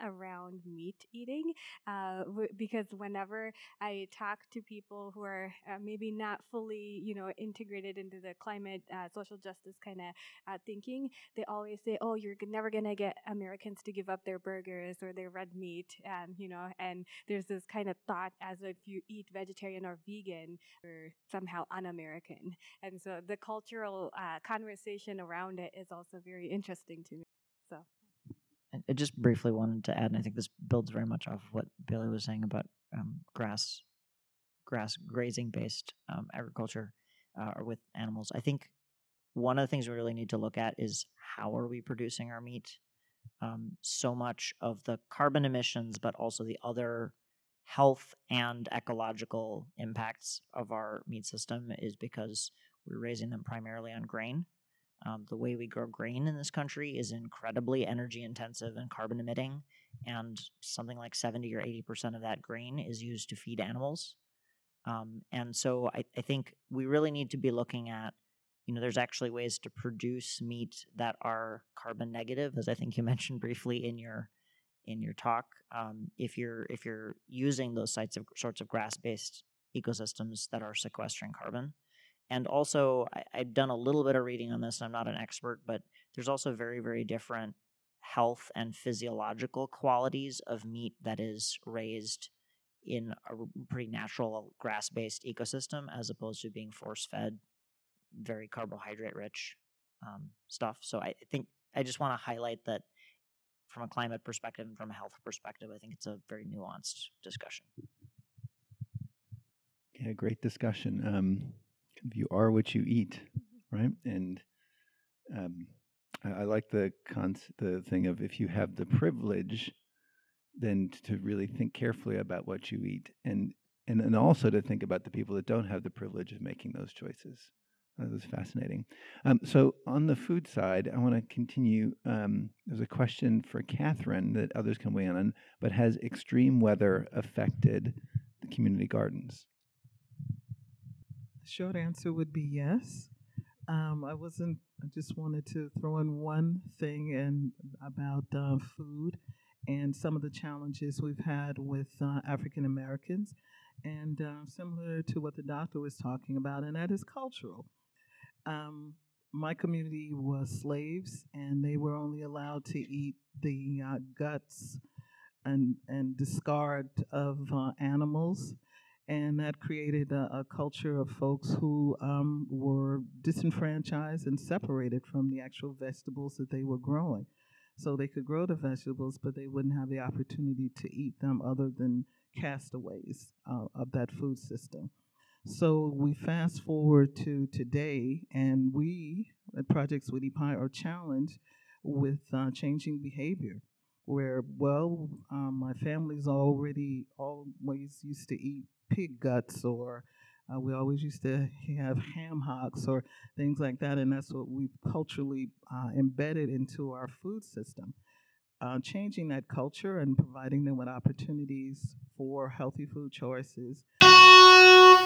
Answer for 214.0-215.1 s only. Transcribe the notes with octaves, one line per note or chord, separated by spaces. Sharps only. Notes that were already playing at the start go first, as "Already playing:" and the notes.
F#4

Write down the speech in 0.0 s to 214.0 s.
around meat eating, uh, w- because whenever I talk to people who are uh, maybe not fully, you know, integrated into the climate, uh, social justice kind of uh, thinking, they always say, "Oh, you're never gonna get Americans to give up their burgers or their red meat," and you know, and there's this kind of thought as if you eat vegetarian or vegan or somehow un-American. And so the cultural uh, conversation around it is also very interesting to me. So. I just briefly wanted to add, and I think this builds very much off of what Bailey was saying about um, grass, grass grazing based um, agriculture uh, or with animals. I think one of the things we really need to look at is how are we producing our meat. Um, so much of the carbon emissions, but also the other health and ecological impacts of our meat system is because we're raising them primarily on grain. Um, the way we grow grain in this country is incredibly energy intensive and carbon emitting, and something like 70 or 80% of that grain is used to feed animals. Um, and so I, I think we really need to be looking at you know, there's actually ways to produce meat that are carbon negative, as I think you mentioned briefly in your in your talk. Um, if you're if you're using those sites of sorts of grass based ecosystems that are sequestering carbon, and also I, I've done a little bit of reading on this. I'm not an expert, but there's also very very different health and physiological qualities of meat that is raised in a pretty natural grass based ecosystem as opposed to being force fed very carbohydrate rich um, stuff. So I think I just want to highlight that from a climate perspective and from a health perspective, I think it's a very nuanced discussion. Yeah, great discussion. Um, you are what you eat, right? And um, I, I, like the con- the thing of if you have the privilege, then to really think carefully about what you eat, and and and also to think about the people that don't have the privilege of making those choices. That was fascinating. Um, so, on the food side, I want to continue. Um, there's a question for Catherine that others can weigh in on, but has extreme weather affected the community gardens? The short answer would be yes. Um, I wasn't. I just wanted to throw in one thing and about uh, food and some of the challenges we've had with uh, African Americans, and uh, similar to what the doctor was talking about, and that is cultural. Um, my community was slaves, and they were only allowed to eat the uh, guts and and discard of uh, animals. And that created a, a culture of folks who um, were disenfranchised and separated from the actual vegetables that they were growing. So they could grow the vegetables, but they wouldn't have the opportunity to eat them other than castaways uh, of that food system. So we fast forward to today, and we at Project Sweetie Pie are challenged with uh, changing behavior. Where, well, um, my family's already always used to eat pig guts, or uh, we always used to have ham hocks, or things like that, and that's what we've culturally uh, embedded into our food system uh, changing that culture and providing them with opportunities for healthy food choices